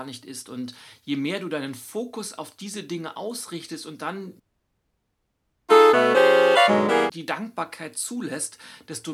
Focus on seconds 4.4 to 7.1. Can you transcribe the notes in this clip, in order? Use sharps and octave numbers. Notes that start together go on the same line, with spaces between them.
D#4 F4 G#4 A4
B2 A3 B3
F3 C#4 G4 G#4 C5
B4 C#5 D5 F5
G#2 B2 D3 F#3 G#3
E3 G3 A#3 B3 G#4 A#4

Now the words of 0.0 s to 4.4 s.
nicht ist. Und je mehr du deinen Fokus auf diese Dinge ausrichtest und dann